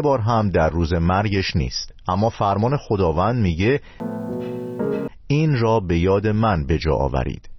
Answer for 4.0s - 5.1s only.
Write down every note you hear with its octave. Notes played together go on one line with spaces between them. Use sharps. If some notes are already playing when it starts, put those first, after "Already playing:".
Already playing: A2 F3 A3 B3
B2 F#3
C#3 F3 G#3 A#3
G#3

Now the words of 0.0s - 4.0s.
بار هم در روز مرگش نیست. اما فرمان خداوند میگه